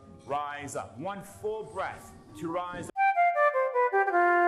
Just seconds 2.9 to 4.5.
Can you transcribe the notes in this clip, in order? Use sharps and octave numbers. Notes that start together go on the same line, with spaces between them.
G5
F5
D5
C5
B4
G4
G4
F4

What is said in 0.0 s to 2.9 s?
rise up. One full breath to rise